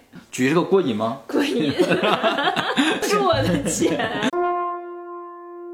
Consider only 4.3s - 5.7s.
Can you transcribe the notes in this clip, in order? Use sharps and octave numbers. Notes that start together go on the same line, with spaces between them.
F4